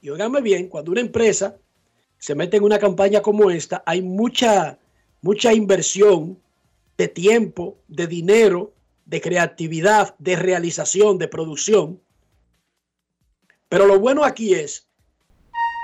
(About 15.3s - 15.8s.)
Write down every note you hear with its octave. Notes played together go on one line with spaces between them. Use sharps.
A#5